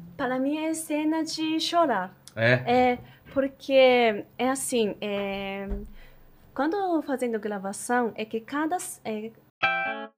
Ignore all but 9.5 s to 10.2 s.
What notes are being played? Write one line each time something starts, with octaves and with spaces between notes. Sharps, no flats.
F3 E5 G5
A3 C#4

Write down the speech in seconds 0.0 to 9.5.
Para mim é cena de chorar. É? É, porque é assim, é, quando fazendo gravação, é que cada, é,